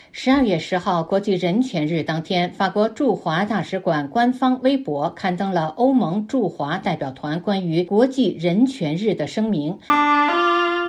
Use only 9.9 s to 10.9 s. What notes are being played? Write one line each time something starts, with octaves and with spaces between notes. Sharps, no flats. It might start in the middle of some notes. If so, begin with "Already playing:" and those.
Already playing: D4 D6
F4